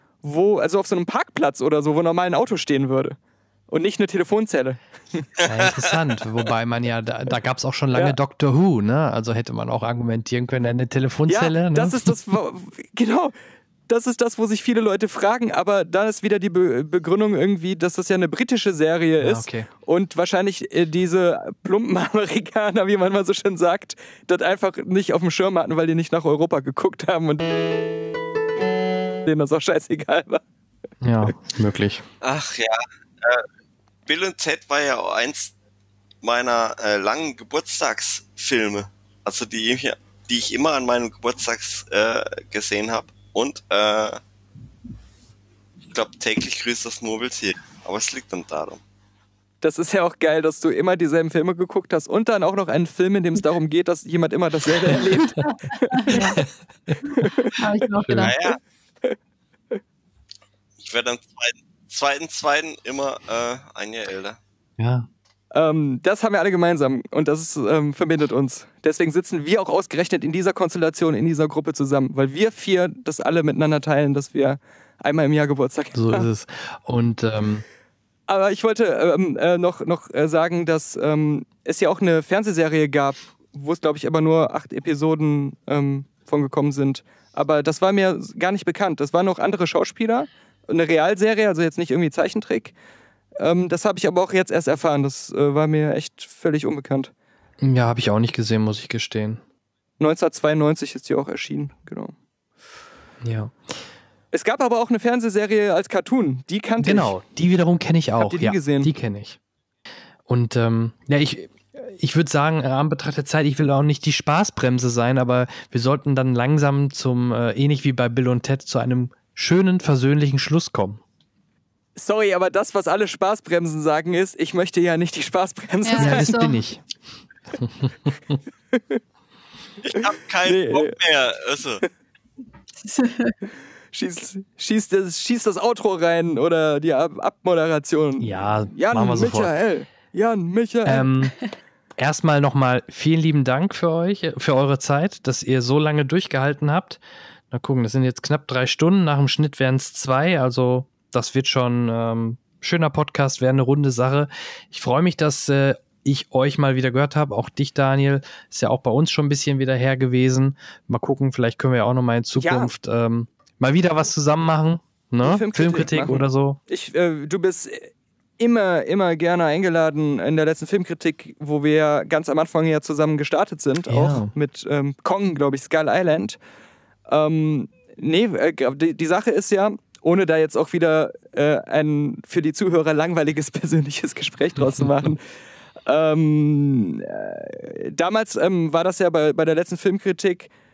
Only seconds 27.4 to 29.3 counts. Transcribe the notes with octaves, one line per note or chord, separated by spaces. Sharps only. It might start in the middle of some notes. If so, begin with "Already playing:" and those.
Already playing: E3 D#4
G#4
A4
B4
A4
B4
F#3 A4